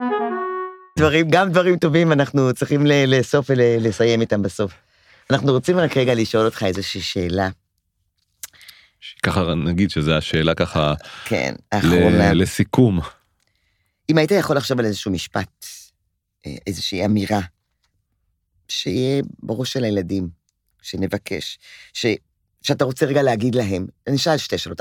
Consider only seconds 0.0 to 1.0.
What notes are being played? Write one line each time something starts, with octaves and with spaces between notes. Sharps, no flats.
B3
G#4
A#3
F#4